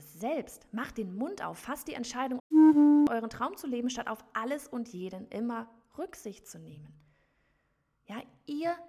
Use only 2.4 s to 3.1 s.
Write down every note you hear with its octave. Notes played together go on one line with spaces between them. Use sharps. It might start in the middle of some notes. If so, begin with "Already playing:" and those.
D#4
D4